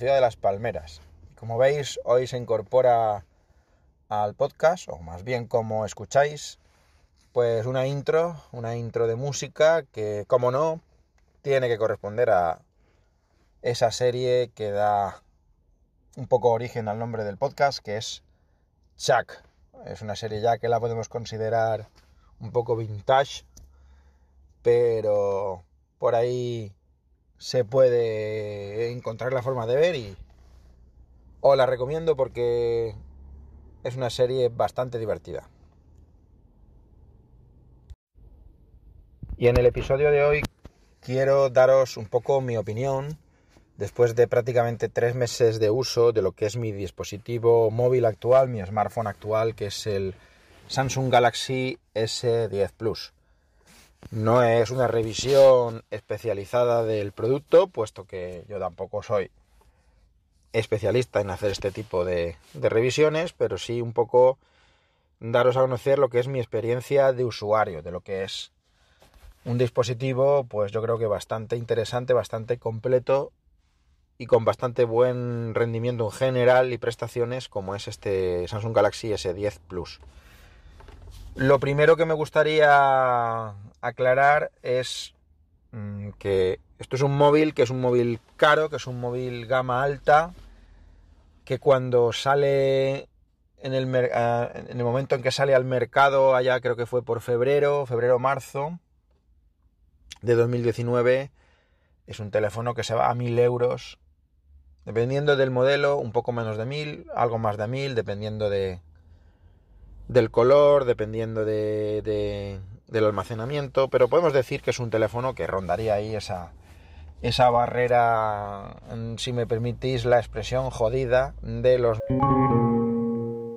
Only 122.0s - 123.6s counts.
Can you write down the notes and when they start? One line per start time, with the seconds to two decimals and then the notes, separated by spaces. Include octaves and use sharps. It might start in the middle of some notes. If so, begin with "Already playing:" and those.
Already playing: C#5
122.10 C3
122.20 C#3 G#5 C#6
122.30 C3
122.50 A#2 A#4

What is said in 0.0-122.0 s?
ciudad de Las Palmeras. Como veis, hoy se incorpora al podcast, o más bien como escucháis, pues una intro, una intro de música que, como no, tiene que corresponder a esa serie que da un poco origen al nombre del podcast, que es Chuck. Es una serie ya que la podemos considerar un poco vintage, pero por ahí se puede encontrar la forma de ver y os la recomiendo porque es una serie bastante divertida. Y en el episodio de hoy quiero daros un poco mi opinión después de prácticamente tres meses de uso de lo que es mi dispositivo móvil actual, mi smartphone actual, que es el Samsung Galaxy S10 Plus. No es una revisión especializada del producto, puesto que yo tampoco soy especialista en hacer este tipo de, revisiones, pero sí un poco daros a conocer lo que es mi experiencia de usuario, de lo que es un dispositivo, pues yo creo que bastante interesante, bastante completo y con bastante buen rendimiento en general y prestaciones como es este Samsung Galaxy S10 Plus. Lo primero que me gustaría aclarar es mm, que esto es un móvil que es un móvil caro, que es un móvil gama alta, que cuando sale en el, en el momento en que sale al mercado, allá creo que fue por febrero, febrero-marzo de 2019, es un teléfono que se va a mil euros, dependiendo del modelo, un poco menos de mil, algo más de mil, dependiendo de, del color, dependiendo de, del almacenamiento, pero podemos decir que es un teléfono que rondaría ahí esa, esa barrera, si me permitís la expresión jodida, de los